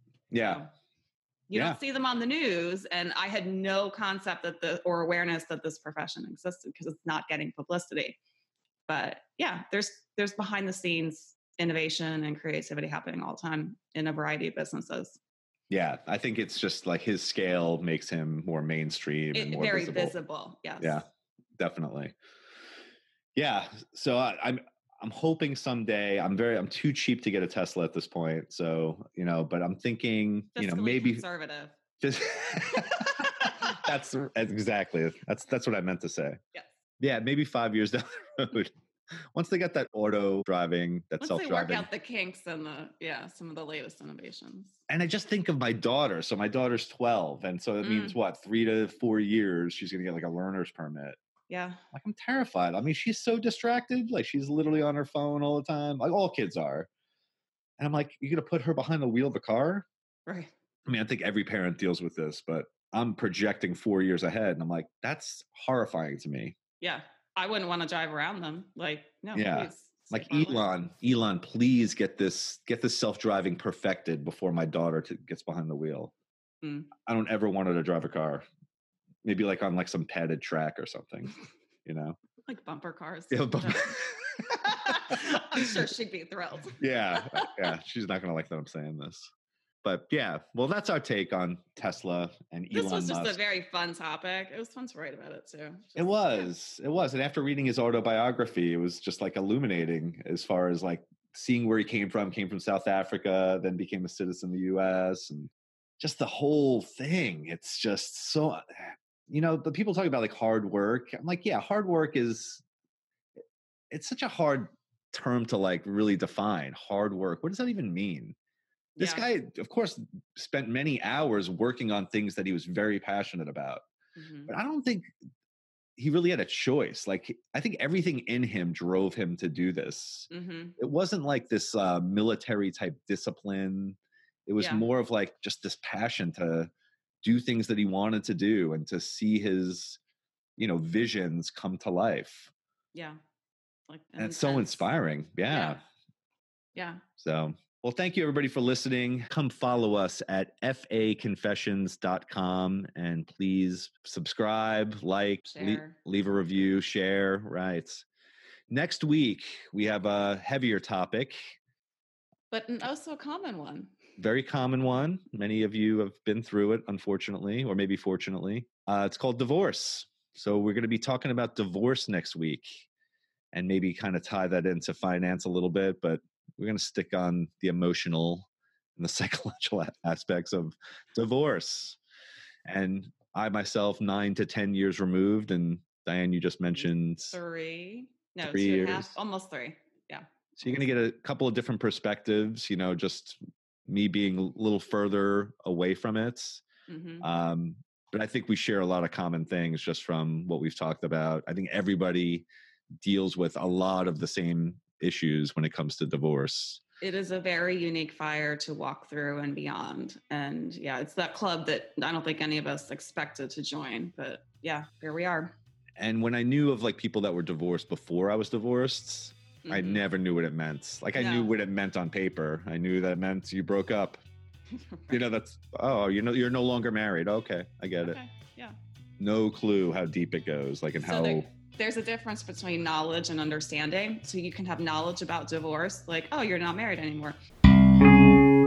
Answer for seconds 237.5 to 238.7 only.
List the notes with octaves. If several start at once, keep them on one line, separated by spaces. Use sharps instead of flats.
C2
C#3 G#4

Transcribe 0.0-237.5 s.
yeah. So, you Yeah. don't see them on the news and i had no concept that the or awareness that this profession existed because it's not getting publicity but yeah there's there's behind the scenes innovation and creativity happening all the time in a variety of businesses Yeah. I think it's just like his scale makes him more mainstream and more very visible. visible yes Yeah. definitely yeah so I, i'm i'm hoping someday i'm very i'm too cheap to get a tesla at this point so you know but i'm thinking you know maybe conservative just that's exactly that's that's what i meant to say Yes. yeah maybe five years down the road once they got that auto driving that once they work out the kinks and the yeah some of the latest innovations and I just think of my daughter. So my daughter's 12. And so it Mm. means what, three to four years, she's going to get like a learner's permit. Yeah Like I'm terrified. I mean, she's so distracted. Like she's literally on her phone all the time. Like all kids are. And I'm like, you're gonna put her behind the wheel of a car? right I mean, I think every parent deals with this, but I'm projecting four years ahead, and I'm like, that's horrifying to me. yeah i wouldn't want to drive around them like no Yeah. please, Like. Elon, Elon, please get this get this self driving perfected before my daughter t- gets behind the wheel. Mm. I don't ever want her to drive a car. Maybe like on like some padded track or something, you know. like bumper cars Yeah, but- i'm sure she'd be thrilled yeah, uh, yeah. She's not going to like that I'm saying this. But yeah, well, that's our take on Tesla and this Elon was just Musk. a very fun topic it was fun to write about it too Just- it was, it was, and after reading his autobiography, it was just like illuminating as far as like seeing where he came from. Came from South Africa, then became a citizen of the U.S. and just the whole thing. It's just so, you know, the people talk about like hard work. I'm like, yeah, hard work is. It's such a hard term to like really define. Hard work. What does that even mean? This Yeah. guy, of course, spent many hours working on things that he was very passionate about Mhm. but I don't think he really had a choice. Like I think everything in him drove him to do this. Mhm. It wasn't like this uh, military type discipline. It was Yeah. more of like just this passion to do things that he wanted to do and to see his, you know, visions come to life. yeah like And it's so inspiring. Yeah. Yeah. So, well, thank you everybody for listening. Come follow us at faconfessions.com and please subscribe, like, le- leave a review, share. Right. Next week, we have a heavier topic, but also a common one. Very common one. Many of you have been through it, unfortunately, or maybe fortunately. Uh, it's called divorce. So, we're going to be talking about divorce next week and maybe kind of tie that into finance a little bit, but we're going to stick on the emotional and the psychological aspects of divorce. And I myself, nine to 10 years removed. And Diane, you just mentioned three. No, three years. Half, almost three. Yeah. So you're going to get a couple of different perspectives, you know, just me being a little further away from it. Mm-hmm. Um, but I think we share a lot of common things just from what we've talked about. I think everybody deals with a lot of the same issues when it comes to divorce. It is a very unique fire to walk through and beyond. And yeah, it's that club that I don't think any of us expected to join. But yeah, here we are. And when I knew of like people that were divorced before I was divorced, mm-hmm. I never knew what it meant. Like I no. knew what it meant on paper. I knew that it meant you broke up. right. You know, that's oh, you know, you're no longer married. Okay, I get okay. it. Yeah. No clue how deep it goes, like and so how there's a difference between knowledge and understanding. So you can have knowledge about divorce, like, oh, you're not married anymore.